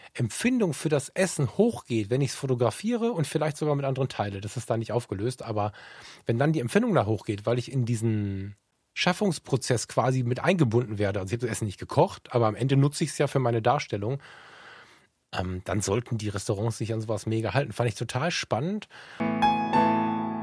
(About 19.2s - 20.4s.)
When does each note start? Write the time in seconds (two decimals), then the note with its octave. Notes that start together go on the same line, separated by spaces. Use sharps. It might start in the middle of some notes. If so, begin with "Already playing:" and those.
Already playing: A2 E3 B3
19.42 G#5
19.73 A2 E3 B3 A5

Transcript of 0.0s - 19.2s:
Empfindung für das Essen hochgeht, wenn ich es fotografiere und vielleicht sogar mit anderen teile, das ist da nicht aufgelöst, aber wenn dann die Empfindung da hochgeht, weil ich in diesen Schaffungsprozess quasi mit eingebunden werde, also ich habe das Essen nicht gekocht, aber am Ende nutze ich es ja für meine Darstellung, ähm, dann sollten die Restaurants sich an sowas mega halten. Fand ich total spannend